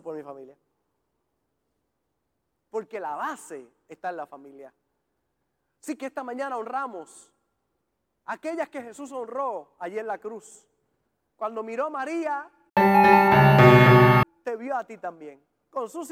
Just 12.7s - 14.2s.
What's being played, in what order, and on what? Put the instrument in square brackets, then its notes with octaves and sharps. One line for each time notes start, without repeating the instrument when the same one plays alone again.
[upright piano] G3 [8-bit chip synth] A5
[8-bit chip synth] G#5
[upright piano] G3
[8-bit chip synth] A5
[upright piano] C#2 [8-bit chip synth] A5
[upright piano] B2
B2